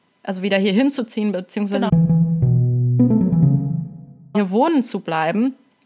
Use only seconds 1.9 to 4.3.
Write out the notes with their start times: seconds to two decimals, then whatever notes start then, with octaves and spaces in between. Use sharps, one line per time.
1.92 E3
2.09 E3
2.42 B2
2.99 B3
3.10 A3
3.21 F#3
3.32 E3
3.42 C#3